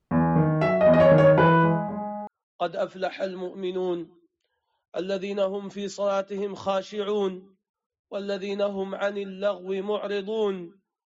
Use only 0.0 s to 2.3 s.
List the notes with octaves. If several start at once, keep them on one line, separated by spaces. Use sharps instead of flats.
E2
D#3
F#3 E5
D#5
E2
D#5
C#5
D#3
C#5
E3 B4
G#3
G#3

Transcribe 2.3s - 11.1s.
قد أفلح المؤمنون الذين هم في صلاتهم خاشعون والذين هم عن اللغو معرضون